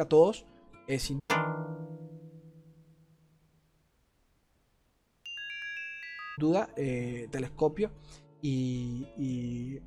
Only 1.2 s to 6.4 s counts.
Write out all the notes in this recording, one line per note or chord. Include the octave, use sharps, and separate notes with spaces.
D#3 E3 D4 F4
F7
G#6
D7
G#6
E7
B6
D#6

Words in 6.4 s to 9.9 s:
duda eh, Telescopio y,